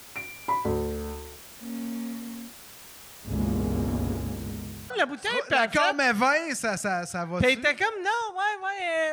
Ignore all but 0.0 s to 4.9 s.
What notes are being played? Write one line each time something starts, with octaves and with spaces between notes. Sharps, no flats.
D7
B5
D2
A#3 C#4
G1 C#2 B2 E3 G#3 A#3